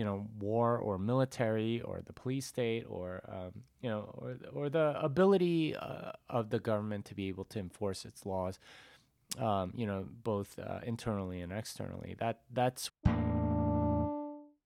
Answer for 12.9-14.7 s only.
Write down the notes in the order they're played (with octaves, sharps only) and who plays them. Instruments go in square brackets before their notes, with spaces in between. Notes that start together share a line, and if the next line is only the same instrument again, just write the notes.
[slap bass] E2 A2 A#3 [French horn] D4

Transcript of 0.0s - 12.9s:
know war or military or the police state or um, you know or or the ability uh, of the government to be able to enforce its laws, um, you know, both uh, internally and externally. That that's